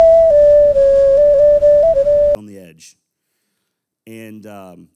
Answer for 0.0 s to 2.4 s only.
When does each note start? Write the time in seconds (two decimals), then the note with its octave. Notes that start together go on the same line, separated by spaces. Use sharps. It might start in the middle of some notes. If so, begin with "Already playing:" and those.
Already playing: E5
0.31 D5
0.74 C#5
1.17 D5
1.34 C#5
1.39 D5
1.61 D5
1.83 E5
1.95 C#5
2.05 D5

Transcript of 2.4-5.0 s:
on the edge. And um,